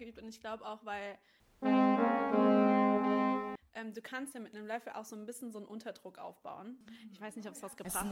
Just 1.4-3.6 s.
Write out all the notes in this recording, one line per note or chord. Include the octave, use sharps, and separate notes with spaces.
G#3 C4
A#3 C#4
G#3 C4
G#3 C4